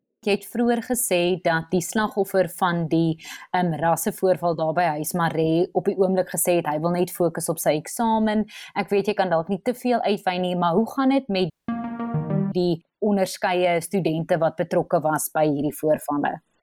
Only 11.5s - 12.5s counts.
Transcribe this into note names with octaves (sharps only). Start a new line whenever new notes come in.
A#3
A#3
A#3
D#3
G3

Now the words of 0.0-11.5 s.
Jy het vroeër gesê dat die slagoffer van die um, rassevoorval daar by huis Maree op die oomblik gesê het hy wil net fokus op sy eksamen. Ek weet jy kan dalk nie te veel uitwy nie, maar hoe gaan dit met